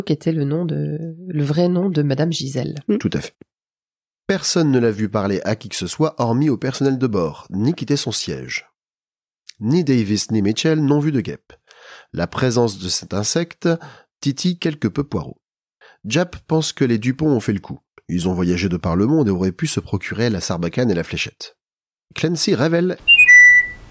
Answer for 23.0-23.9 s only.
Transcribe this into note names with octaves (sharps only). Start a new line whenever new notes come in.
F7
D#7
B6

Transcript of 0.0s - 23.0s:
qui était le nom de, le vrai nom de Madame Gisèle. Tout à fait. Personne ne l'a vu parler à qui que ce soit hormis au personnel de bord, ni quitter son siège. Ni Davis ni Mitchell n'ont vu de guêpe. La présence de cet insecte titille quelque peu Poirot. Japp pense que les Dupont ont fait le coup. Ils ont voyagé de par le monde et auraient pu se procurer la sarbacane et la fléchette. Clancy révèle